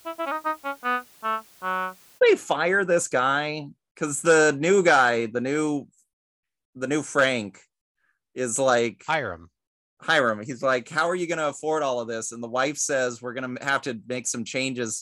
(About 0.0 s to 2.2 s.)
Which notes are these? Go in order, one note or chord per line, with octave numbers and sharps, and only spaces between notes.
E4
E4
C#4
D#4
D#4
C#4
B3
A3
F#3